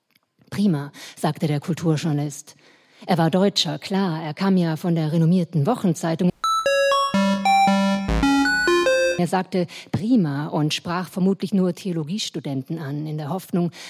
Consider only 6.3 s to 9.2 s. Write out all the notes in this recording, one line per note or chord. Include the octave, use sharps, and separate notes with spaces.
E6
C#5
C#6
G3
G5
G3
A1
C#4
F#6
F4
C5